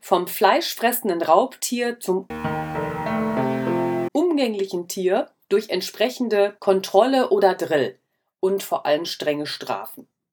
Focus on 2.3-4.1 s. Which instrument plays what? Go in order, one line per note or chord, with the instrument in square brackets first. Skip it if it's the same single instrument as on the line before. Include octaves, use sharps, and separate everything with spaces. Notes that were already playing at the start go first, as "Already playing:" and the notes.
Already playing: [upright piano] D#2
D#3
F1
A3
C3
F3